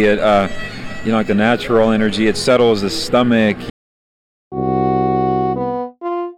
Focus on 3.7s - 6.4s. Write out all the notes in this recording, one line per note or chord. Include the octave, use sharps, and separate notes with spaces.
C2 F#4
B3
F4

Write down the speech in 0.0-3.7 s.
It, uh, you know, like the natural energy, it settles the stomach.